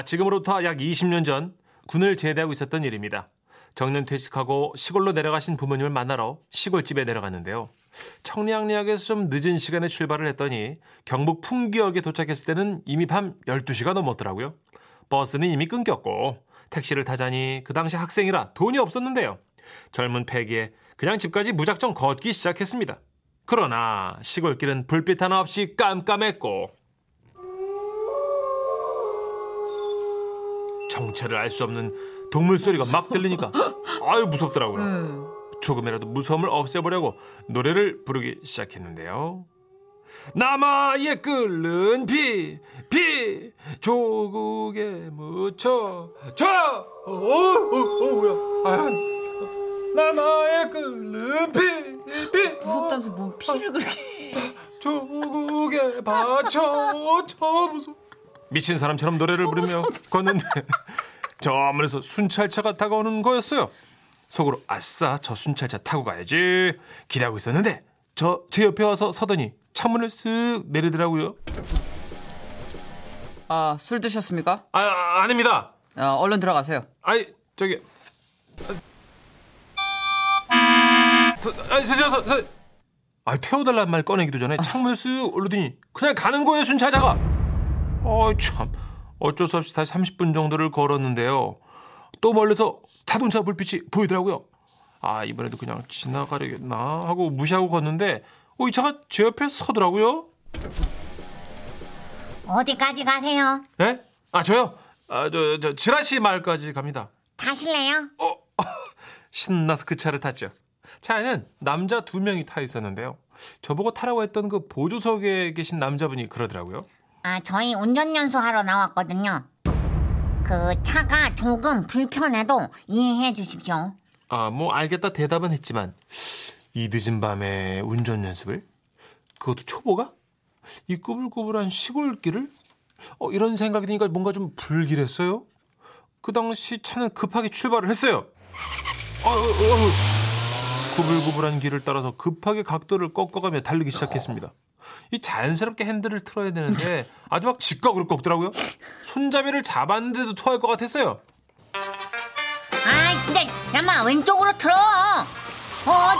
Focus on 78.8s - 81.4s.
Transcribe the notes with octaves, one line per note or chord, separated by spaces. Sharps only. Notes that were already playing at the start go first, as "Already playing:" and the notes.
G5 D6
A#3 B3 E4